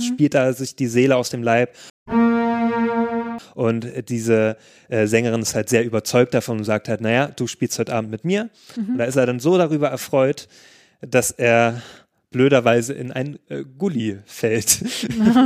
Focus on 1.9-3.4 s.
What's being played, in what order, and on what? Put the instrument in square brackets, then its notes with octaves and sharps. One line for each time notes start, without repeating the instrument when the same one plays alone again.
[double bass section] A#3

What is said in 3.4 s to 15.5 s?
Und diese äh, Sängerin ist halt sehr überzeugt davon und sagt halt, naja, du spielst heute Abend mit mir. Und da ist er dann so darüber erfreut, dass er blöderweise in ein äh, Gully fällt